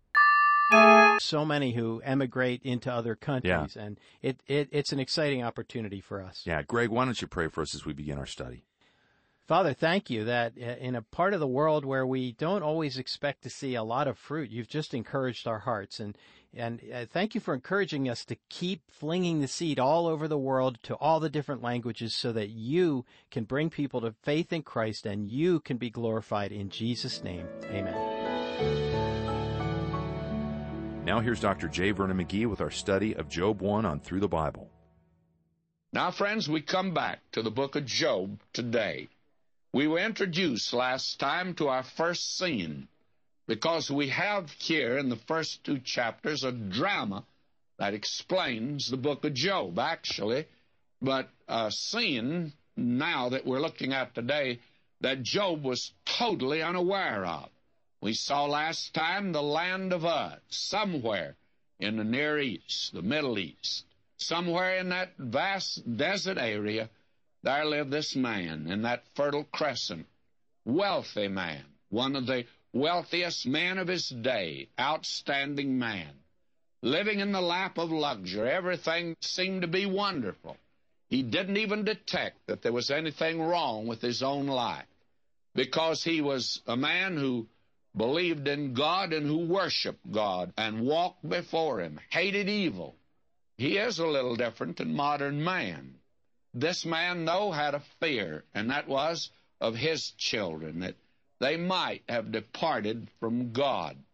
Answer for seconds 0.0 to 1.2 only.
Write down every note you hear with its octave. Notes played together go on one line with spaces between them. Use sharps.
D6 A6
A3 G#4 G#5 D#7